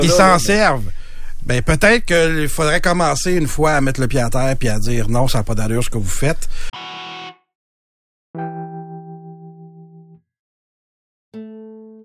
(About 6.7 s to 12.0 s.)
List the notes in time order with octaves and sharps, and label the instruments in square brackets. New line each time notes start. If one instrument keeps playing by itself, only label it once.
[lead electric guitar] E3 F#4
[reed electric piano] E3 G4 G5
[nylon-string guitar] A3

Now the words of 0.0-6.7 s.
Ils s'en servent. Ben peut-être qu'il faudrait commencer une fois à mettre le pied à terre puis à dire non, ça n'a pas d'allure ce que vous faites.